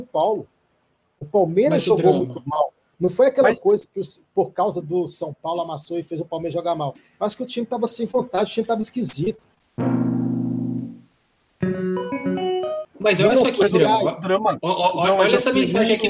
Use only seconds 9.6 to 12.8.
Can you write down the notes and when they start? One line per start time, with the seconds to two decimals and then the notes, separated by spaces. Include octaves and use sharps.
9.78 B2 F3 A#3 C4 C#4 E4
11.63 F#3
11.74 F#3
11.97 B4
12.12 C#4
12.26 F#3
12.37 F#4
12.63 D#5